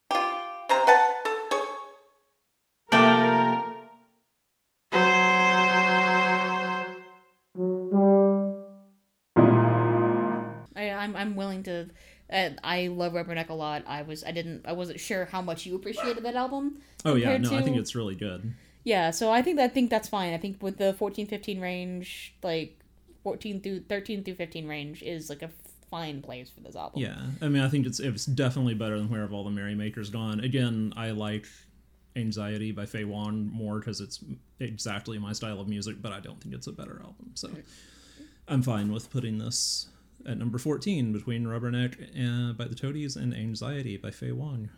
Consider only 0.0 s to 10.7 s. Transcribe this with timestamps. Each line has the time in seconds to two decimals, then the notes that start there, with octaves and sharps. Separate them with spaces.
0.11 F4 G4
0.69 C3 C5 A#5
0.87 B4 F#5 A5
1.25 A4
1.51 G#4 C#5
2.92 C3 F3 A3 A#3 A#4 D5 G5 A5
4.92 F#3 C5
7.57 F#3
7.91 G3
9.36 G#1 A#2 G3 E4 D#5